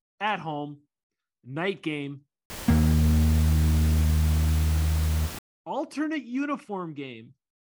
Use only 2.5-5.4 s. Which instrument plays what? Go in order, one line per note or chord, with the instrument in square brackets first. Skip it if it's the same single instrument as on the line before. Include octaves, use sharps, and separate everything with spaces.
[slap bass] D#2 A#3